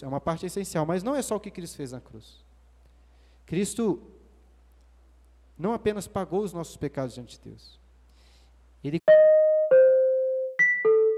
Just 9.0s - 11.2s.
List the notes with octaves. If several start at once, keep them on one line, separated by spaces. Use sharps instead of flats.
D#5
C5
B6
A4